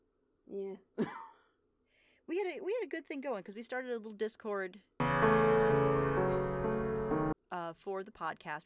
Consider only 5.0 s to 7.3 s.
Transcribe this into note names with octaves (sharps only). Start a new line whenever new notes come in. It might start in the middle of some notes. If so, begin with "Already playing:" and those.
Already playing: E2 C#3
A3
C#3
F#3
A3
D#3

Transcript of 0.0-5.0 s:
yeah, we had a we had a good thing going because we started a little Discord